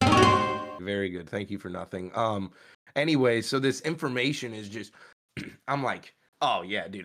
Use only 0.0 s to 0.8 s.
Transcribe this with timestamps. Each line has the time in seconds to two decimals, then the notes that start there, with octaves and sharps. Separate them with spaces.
0.01 C4
0.07 D#4
0.12 C#5
0.17 F#4
0.23 C5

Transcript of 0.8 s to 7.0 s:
Very good. Thank you for nothing. Um. Anyway, so this information is just. I'm like, oh yeah, dude.